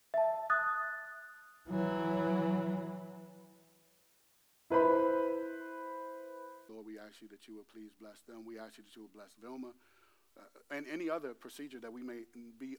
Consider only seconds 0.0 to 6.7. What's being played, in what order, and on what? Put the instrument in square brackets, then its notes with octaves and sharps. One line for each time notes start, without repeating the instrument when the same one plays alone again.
[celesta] E5 A5
D#6 F#6 A6
[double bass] E3 F#3
[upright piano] E4 B4 C5 B5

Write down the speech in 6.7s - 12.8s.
Lord, we ask you that you would please bless them. We ask you that you would bless Vilma Uh, and any other procedure that we may be